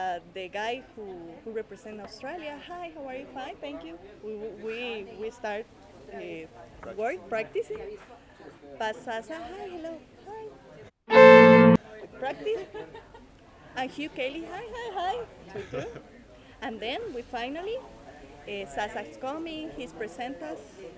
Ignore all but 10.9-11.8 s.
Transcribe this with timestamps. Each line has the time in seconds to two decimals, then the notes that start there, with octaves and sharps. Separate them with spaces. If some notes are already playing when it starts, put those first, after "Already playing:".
11.12 A2 F3 A#3 A4 C5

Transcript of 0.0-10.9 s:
the guy who, who represents Australia. Hi, how are you? Fine, thank you. We, we, we start uh, work, practicing. Pasa, Sasa, hi, hello, hi.